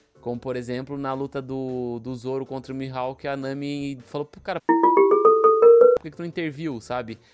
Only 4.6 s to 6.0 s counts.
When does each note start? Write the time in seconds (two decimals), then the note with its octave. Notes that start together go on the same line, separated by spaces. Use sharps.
4.69 E4
4.83 F4
4.97 G4
5.11 G#4
5.25 A4
5.44 A4
5.62 A#4
5.81 B4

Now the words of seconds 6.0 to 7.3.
por que, que tu não interviu, sabe?